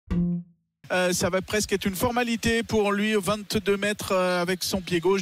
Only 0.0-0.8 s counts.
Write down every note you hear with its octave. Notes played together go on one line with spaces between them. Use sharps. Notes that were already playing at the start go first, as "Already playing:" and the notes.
F3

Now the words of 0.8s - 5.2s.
Ça va presque être une formalité pour lui, 22 mètres avec son pied gauche.